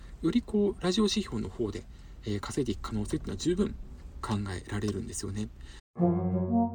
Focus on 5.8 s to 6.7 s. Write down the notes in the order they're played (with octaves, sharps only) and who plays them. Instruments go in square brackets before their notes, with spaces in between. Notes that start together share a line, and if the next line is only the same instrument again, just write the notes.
[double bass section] F#2 [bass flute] F3
[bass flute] F#3
F#3
A#3